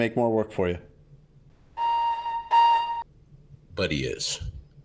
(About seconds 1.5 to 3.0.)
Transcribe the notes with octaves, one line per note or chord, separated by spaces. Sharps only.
A#5
A#5